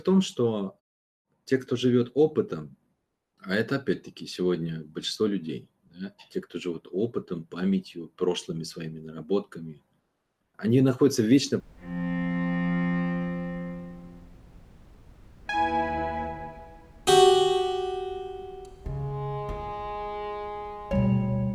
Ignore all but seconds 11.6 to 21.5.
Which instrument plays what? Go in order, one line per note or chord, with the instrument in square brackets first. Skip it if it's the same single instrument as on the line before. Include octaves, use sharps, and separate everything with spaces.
[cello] F3 C4
[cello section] D#2 E4 B4 [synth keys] G#5
[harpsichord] F#4 G4
[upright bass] C#3 [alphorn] G#3
[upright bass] F4
[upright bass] D2 B2 [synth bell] G3 C#5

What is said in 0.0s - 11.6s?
том, что те, кто живет опытом, а это опять-таки сегодня большинство людей, да, те, кто живут опытом, памятью, прошлыми своими наработками, они находятся в вечно